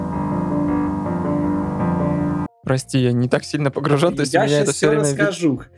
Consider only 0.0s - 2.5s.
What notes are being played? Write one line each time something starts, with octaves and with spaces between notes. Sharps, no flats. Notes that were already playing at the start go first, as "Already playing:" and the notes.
Already playing: G1 F2 D3
G1
F2
D3
G1
G1
F2
D3
G1
G1
F2
D3
G1